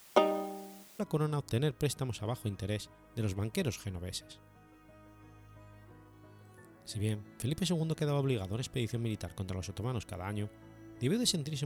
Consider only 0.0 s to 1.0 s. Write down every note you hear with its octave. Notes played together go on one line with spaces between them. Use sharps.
G3 D#4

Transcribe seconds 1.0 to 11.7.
la corona obtener préstamos a bajo interés de los banqueros genoveses. Si bien Felipe II quedaba obligado a una expedición militar contra los otomanos cada año, debió de sentirse